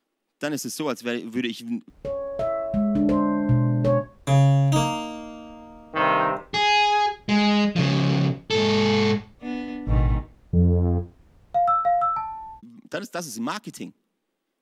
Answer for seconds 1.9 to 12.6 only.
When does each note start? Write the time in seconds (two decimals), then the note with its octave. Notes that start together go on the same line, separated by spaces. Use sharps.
2.05 C#5
2.39 E5
2.74 G#3
2.95 D4
3.09 C5
3.49 B2
3.85 C#5
4.27 C#3
4.72 A#3 D#4
5.95 G2 C3 D#3
6.54 G#4
7.29 G#3
7.76 C#3 F3
8.51 G#2 A4
9.40 B3 D4
9.87 A1 G#2 B2 D#3
10.53 F2
11.54 F5
11.68 E6
11.85 F5
12.02 E6
12.16 A5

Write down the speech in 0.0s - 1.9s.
Dann ist es so, als würde ich,